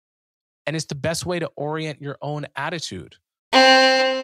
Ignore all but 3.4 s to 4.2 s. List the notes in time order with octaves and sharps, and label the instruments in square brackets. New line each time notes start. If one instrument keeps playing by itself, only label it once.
[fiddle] C4